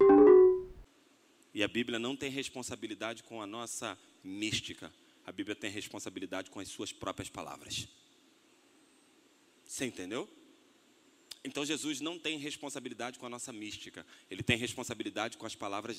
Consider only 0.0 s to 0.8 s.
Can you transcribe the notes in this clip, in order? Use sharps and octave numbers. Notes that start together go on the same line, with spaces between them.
G4
D4
G#4
F#4